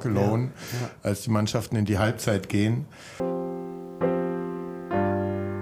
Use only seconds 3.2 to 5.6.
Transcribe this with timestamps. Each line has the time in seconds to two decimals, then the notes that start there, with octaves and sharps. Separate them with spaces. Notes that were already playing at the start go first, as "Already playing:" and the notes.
Already playing: F3 C4 G4 C5
4.01 F3 C4 G4 C5
4.91 G2 G3 F4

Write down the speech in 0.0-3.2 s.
Alone, ja, ja. als die Mannschaften in die Halbzeit gehen.